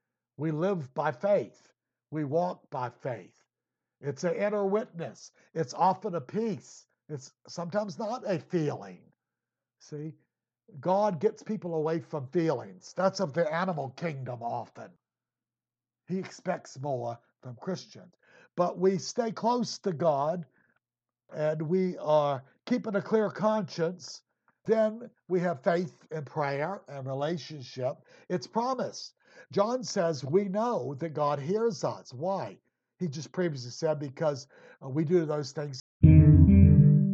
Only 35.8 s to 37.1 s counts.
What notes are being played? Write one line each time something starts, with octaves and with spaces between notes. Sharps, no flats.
F2 D#3
D3
F2
F2 G3
D3
D3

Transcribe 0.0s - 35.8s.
We live by faith, we walk by faith. It's an inner witness, it's often a peace, it's sometimes not a feeling. See, God gets people away from feelings. That's of the animal kingdom often. He expects more from Christians. But we stay close to God and we are keeping a clear conscience. Then we have faith and prayer and relationship. It's promised. John says we know that God hears us. Why? He just previously said because uh, we do those things